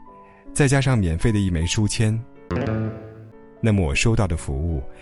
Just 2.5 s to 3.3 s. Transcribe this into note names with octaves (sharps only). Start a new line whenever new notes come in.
F2
B2
C#3
A2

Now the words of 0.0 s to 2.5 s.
再加上免费的一枚书签，